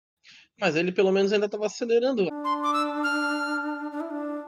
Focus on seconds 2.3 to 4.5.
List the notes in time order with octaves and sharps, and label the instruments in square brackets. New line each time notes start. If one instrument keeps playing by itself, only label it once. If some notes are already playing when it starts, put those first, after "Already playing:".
Already playing: [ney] D4
[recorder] C6
D6
E6
F6
[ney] D4
E4
D4